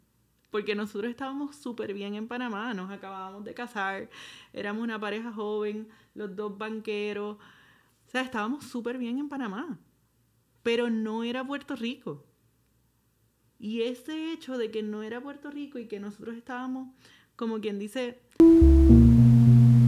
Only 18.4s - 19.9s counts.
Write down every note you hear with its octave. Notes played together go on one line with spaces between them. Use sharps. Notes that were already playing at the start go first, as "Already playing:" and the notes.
Already playing: E4
C#2
B2 A#3
B2
B2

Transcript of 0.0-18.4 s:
Porque nosotros estábamos súper bien en Panamá, nos acabábamos de casar, éramos una pareja joven, los dos banqueros. O sea, estábamos súper bien en Panamá. Pero no era Puerto Rico. Y ese hecho de que no era Puerto Rico y que nosotros estábamos, como quien dice,